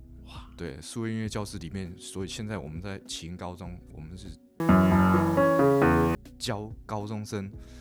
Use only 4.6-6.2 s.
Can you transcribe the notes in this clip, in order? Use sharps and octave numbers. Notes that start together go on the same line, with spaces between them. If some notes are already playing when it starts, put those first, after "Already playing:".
Already playing: E3
F#2
F#1
E3
C#4
C#3
E2